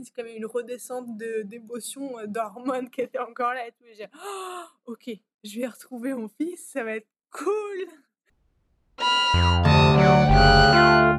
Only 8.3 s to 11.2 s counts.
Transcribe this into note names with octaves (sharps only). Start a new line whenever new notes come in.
B5 F6
F2
D2 C3 A5 D#6
F#3 D5 F#5
F#1 C#3 G4 F#6
A3 F4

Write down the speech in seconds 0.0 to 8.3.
c'est comme une redescente de d'émotions, euh, d'hormones qui étaient encore là et tout. Et j'ai oh, ok, je vais retrouver mon fils, ça va être cool.